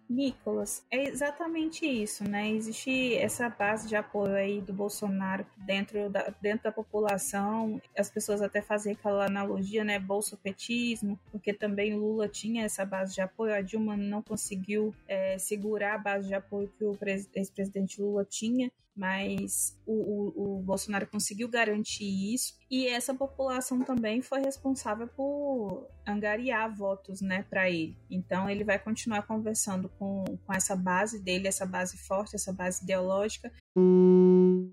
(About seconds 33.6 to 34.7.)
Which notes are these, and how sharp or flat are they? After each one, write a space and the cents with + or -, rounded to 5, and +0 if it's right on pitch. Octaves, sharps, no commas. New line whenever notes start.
F#3 -20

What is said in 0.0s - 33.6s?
Nicolas, é exatamente isso, né? Existe essa base de apoio aí do Bolsonaro dentro da, dentro da população. As pessoas até fazem aquela analogia, né? Bolsopetismo, porque também Lula tinha essa base de apoio, a Dilma não conseguiu é, segurar a base de apoio que o ex-presidente Lula tinha mas o, o, o, Bolsonaro conseguiu garantir isso e essa população também foi responsável por angariar votos, né, para ele. Então ele vai continuar conversando com, com essa base dele, essa base forte, essa base ideológica.